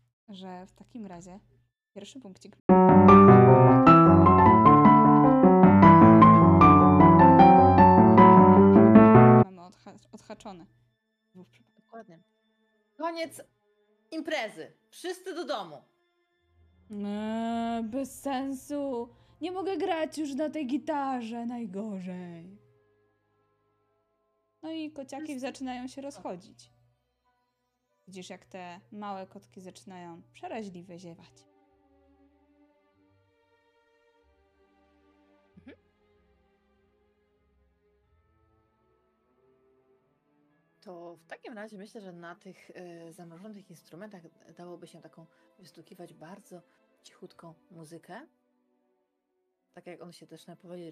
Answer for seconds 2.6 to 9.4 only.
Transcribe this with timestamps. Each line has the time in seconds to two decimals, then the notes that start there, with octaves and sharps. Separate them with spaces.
2.69 F#3
2.89 G2
3.08 G3 D6
3.28 B2
3.48 C3
3.67 C4
3.87 E3 E6
4.06 F#2
4.26 F#3 C6
4.38 A5
4.46 A2 B5
4.65 D3 C6
4.85 A3 B5
5.05 D3
5.24 C4
5.43 F#3
5.63 G2
5.82 E3 B5
6.01 A2
6.21 E3 C6
6.42 F#2
6.61 D3 D6
6.81 F#2
7.00 E3 B5
7.19 C4 A5
7.39 F#3 G5
7.58 F#2
7.78 F#3 A5
7.98 A2
8.18 F#3 B5
8.37 G2
8.57 G3
8.76 A2
8.95 A3
9.15 B2